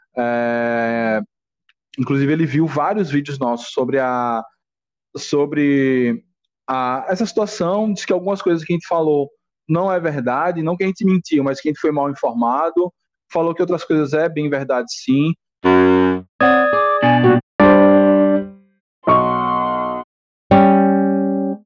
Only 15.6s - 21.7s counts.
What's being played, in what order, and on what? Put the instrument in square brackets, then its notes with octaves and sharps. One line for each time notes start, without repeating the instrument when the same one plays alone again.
[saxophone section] F#2
[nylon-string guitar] C4 C#5 F#5 [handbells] D5 D#6 G#6
[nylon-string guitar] G#4 [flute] D6
[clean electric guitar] B2 D4 [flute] G#5
[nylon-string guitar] A#2 G3 G4 [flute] F#4
[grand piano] G3 C5 [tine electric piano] D4 D5
[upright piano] B1 C#6 [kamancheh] F#5 C6
[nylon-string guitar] G3 C#4